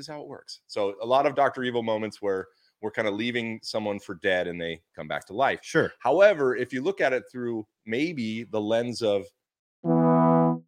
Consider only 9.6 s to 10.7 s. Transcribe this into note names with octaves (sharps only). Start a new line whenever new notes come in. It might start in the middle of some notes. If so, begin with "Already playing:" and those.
E3 B3